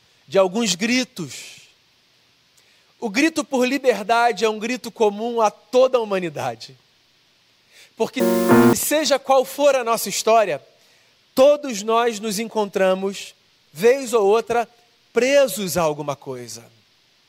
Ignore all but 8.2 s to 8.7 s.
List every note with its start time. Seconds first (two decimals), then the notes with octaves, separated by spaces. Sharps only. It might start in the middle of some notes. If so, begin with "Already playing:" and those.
Already playing: F#3 A#3 F4
8.49 B2 A#3 F4